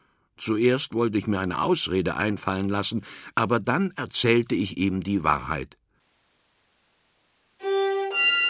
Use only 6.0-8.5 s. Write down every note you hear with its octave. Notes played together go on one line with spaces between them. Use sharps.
G4
F6 B6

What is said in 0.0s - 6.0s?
Zuerst wollte ich mir eine Ausrede einfallen lassen, aber dann erzählte ich ihm die Wahrheit.